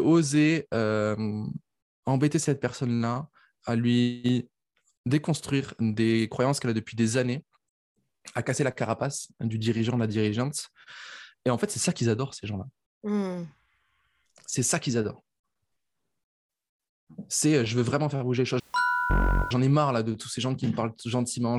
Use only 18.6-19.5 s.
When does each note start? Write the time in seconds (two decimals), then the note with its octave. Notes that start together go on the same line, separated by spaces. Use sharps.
18.74 B5 F6 F#6
19.10 F#1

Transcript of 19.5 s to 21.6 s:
J'en ai marre là de tous ces gens qui me parlent gentiment.